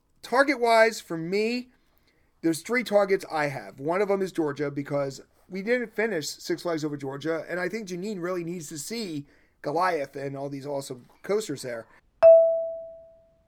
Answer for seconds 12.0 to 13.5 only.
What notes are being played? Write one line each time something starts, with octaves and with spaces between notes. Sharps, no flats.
E5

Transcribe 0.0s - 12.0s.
target wise, for me, there's three targets I have. One of them is Georgia because we didn't finish Six Flags over Georgia, and I think Janine really needs to see Goliath and all these awesome coasters there.